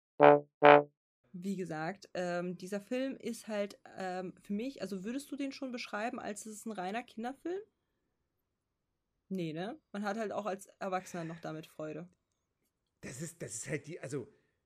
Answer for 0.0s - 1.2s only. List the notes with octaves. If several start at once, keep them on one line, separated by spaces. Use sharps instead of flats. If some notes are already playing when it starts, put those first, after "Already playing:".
D3
D3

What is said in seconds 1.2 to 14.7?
wie gesagt, ähm, dieser Film ist halt ähm, für mich, also würdest du den schon beschreiben, als es ist ein reiner Kinderfilm? Nee, ne? Man hat halt auch als Erwachsener noch damit Freude. Das ist, das ist halt die, also,